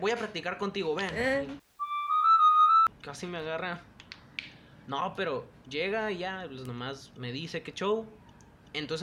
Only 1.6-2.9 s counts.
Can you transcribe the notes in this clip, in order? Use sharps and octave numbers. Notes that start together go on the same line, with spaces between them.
D6
D#6
E6
D#6
D#6
E6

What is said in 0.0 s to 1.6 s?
voy a practicar contigo, ven. Eh.